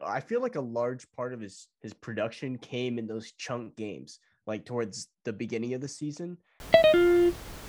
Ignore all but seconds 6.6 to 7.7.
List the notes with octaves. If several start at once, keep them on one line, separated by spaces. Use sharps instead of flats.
E5
D#5
F4